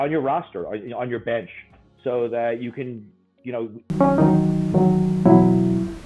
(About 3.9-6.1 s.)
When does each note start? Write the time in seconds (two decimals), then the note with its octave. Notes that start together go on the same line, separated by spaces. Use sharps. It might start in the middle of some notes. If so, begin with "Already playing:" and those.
Already playing: D#3 F#3
4.01 C#4
4.18 E2 D#3 F#3 D#4
4.72 E2 D#3 F#3
5.25 E2 B2 F#3 E4